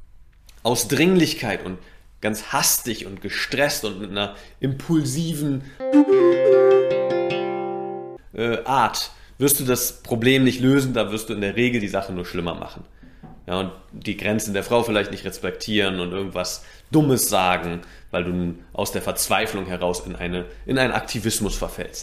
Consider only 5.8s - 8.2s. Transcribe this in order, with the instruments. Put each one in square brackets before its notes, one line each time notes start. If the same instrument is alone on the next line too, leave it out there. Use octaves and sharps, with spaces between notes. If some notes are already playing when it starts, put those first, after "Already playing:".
Already playing: [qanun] C4
[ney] D4 [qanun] C5
[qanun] C3 [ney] G4
[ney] F4
[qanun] C5
[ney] A4
[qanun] F4 [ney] G4
[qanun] C5
G3
F4
G3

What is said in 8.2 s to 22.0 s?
äh, Art wirst du das Problem nicht lösen, da wirst du in der Regel die Sache nur schlimmer machen. Ja, und die Grenzen der Frau vielleicht nicht respektieren und irgendwas Dummes sagen, weil du aus der Verzweiflung heraus in, eine, in einen Aktivismus verfällst.